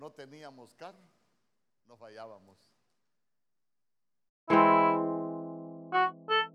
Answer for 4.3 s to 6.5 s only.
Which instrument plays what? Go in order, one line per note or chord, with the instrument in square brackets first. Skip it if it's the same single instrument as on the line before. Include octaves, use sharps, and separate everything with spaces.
[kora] E3 G#3 C4 [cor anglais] E4
[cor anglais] F#4
A4